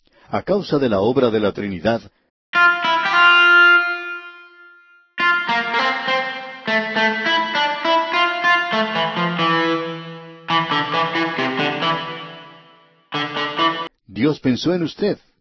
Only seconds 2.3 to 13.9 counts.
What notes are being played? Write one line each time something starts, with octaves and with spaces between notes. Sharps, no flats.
F4
E4
G4
F4
F4
A#3
A#3
C4
C4
A3
A3
E4
D4
E4
F4
F4
A3
E3
F3
E3
E3
D3
E3
E3
C3
D3
E3
D3
D3
E3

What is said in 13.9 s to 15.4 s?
Dios pensó en usted.